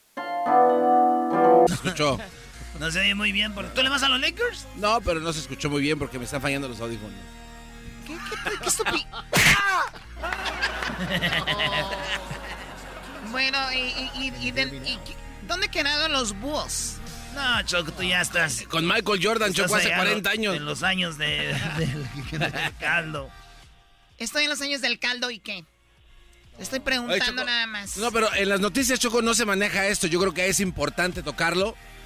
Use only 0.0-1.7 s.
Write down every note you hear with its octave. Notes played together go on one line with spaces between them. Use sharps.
F5 A5 C6
B3 D4 E4
F#5
E3 F#3 G3 F4
F3